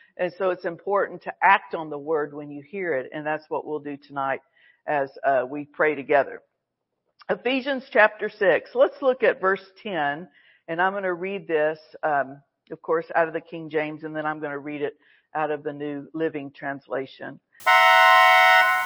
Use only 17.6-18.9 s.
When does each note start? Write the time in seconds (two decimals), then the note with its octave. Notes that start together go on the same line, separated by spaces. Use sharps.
17.67 E5 F#5 A#5 C6